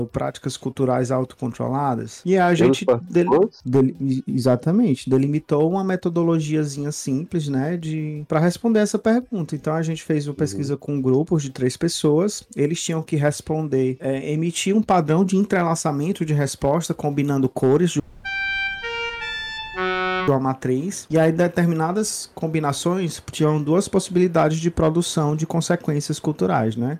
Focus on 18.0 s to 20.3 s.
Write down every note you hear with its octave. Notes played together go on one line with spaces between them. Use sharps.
G5
A#4
A5
F#3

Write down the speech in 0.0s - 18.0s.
Ou práticas culturais autocontroladas? E a gente. del- participantes? deli- exatamente, delimitou uma metodologiazinha simples, né? De para responder essa pergunta. Então a gente fez uma pesquisa com grupos de três pessoas. Eles tinham que responder, é, emitir um padrão de entrelaçamento de resposta combinando cores de